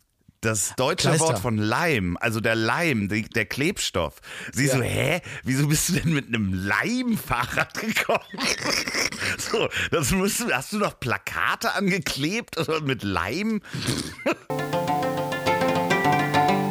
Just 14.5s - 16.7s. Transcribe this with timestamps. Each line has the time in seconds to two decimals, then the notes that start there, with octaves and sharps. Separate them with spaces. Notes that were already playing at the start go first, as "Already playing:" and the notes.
Already playing: D3 C4 A4
14.59 F4
14.73 F3
14.87 D3
15.02 C4
15.17 F3
15.32 F4
15.46 F3 F4 A4
15.61 C4
15.68 F4
15.75 F3
15.90 G3 G4
16.04 D3
16.12 G4
16.19 F4
16.34 D3 F4
16.48 G3